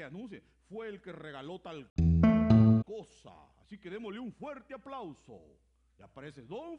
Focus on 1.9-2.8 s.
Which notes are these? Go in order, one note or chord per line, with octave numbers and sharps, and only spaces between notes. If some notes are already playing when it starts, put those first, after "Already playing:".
E2
A3
A2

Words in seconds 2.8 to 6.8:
cosa. Así que démosle un fuerte aplauso. Y aparece Don